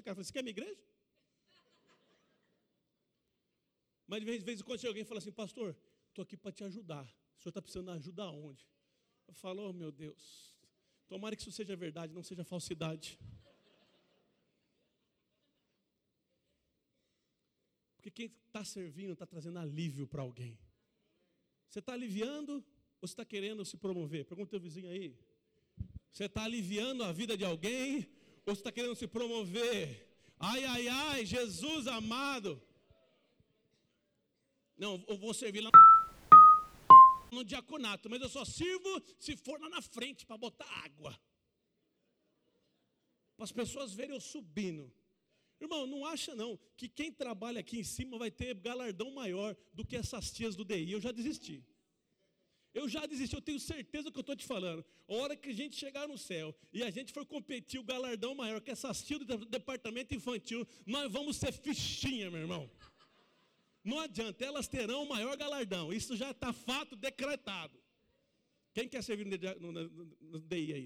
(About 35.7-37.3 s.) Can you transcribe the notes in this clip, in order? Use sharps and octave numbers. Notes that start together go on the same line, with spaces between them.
E6
D#6
C6